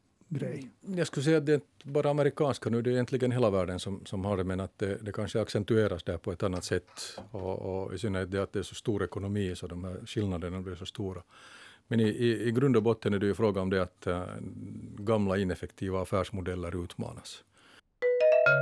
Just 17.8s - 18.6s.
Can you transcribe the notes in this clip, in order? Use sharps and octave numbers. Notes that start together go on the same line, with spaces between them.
B4
D#5
E5
C#3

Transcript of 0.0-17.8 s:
grej? Jag skulle säga att det är inte bara amerikanska nu, det är egentligen hela världen som, som har det, men att det, det kanske accentueras där på ett annat sätt. Och, och i synnerhet det att det är så stor ekonomi så de här skillnaderna blir så stora. Men i, i, i grund och botten är det ju fråga om det att äh, gamla ineffektiva affärsmodeller utmanas.